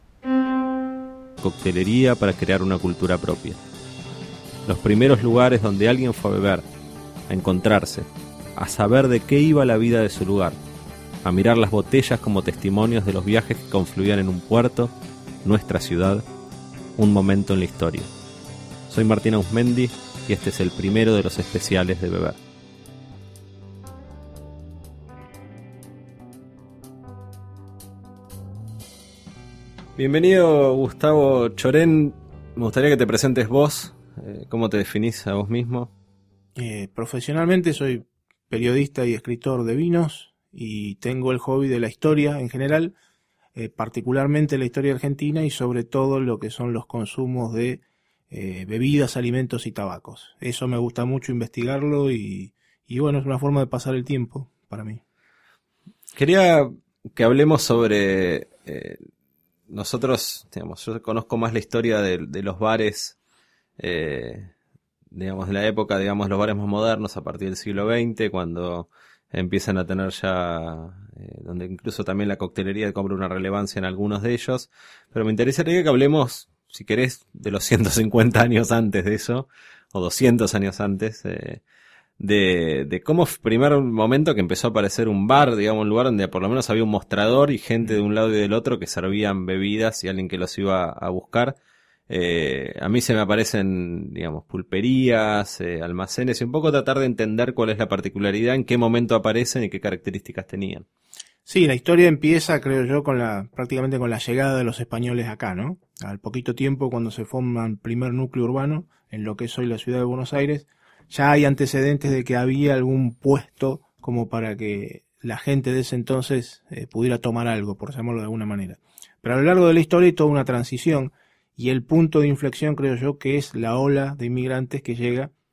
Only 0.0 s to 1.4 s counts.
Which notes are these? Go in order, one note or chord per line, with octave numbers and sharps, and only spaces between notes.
C4